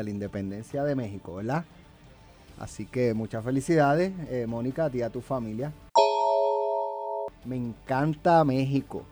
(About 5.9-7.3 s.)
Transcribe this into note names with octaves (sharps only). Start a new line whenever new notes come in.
G#4 C#5 E5 A5 A#5